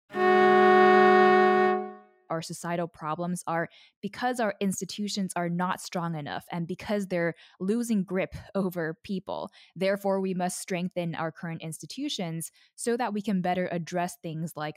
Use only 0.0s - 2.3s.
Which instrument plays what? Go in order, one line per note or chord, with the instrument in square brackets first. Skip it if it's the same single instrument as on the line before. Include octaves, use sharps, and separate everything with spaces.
[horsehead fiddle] G#3 F#4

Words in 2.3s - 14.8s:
our societal problems are because our institutions are not strong enough and because they're losing grip over people. Therefore, we must strengthen our current institutions so that we can better address things like